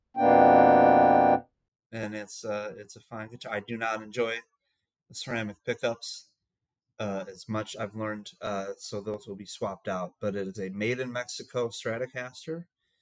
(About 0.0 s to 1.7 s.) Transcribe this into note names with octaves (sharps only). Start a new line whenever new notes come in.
F2 B2 A#3 B3 D4 G5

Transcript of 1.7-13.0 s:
and it's uh it's a fine guitar. I do not enjoy the ceramic pickups uh, as much I've learned uh, so those will be swapped out. But it is a made in Mexico Stratocaster